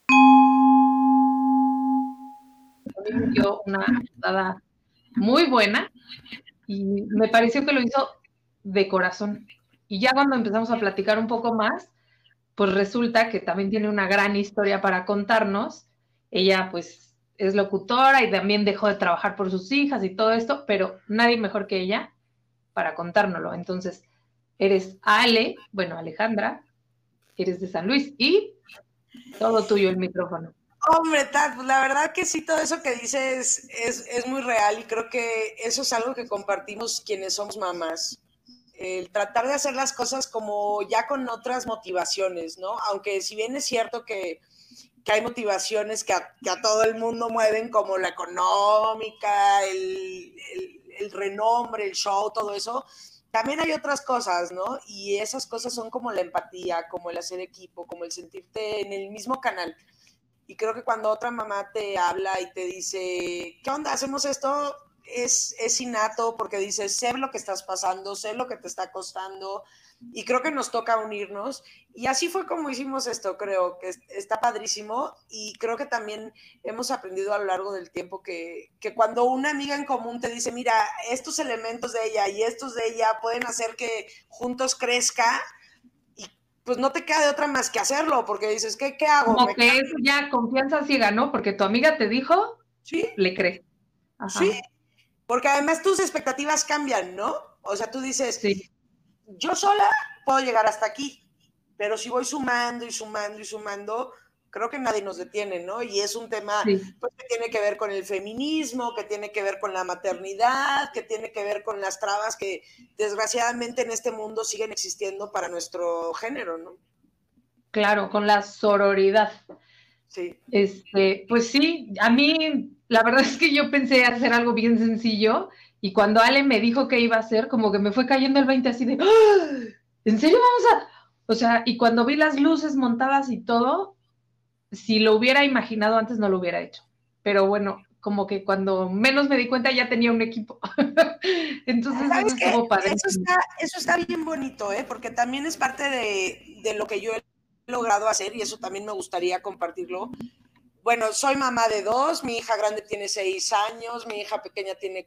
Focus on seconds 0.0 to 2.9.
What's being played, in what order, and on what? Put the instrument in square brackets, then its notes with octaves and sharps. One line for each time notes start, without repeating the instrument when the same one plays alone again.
[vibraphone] C4 G#5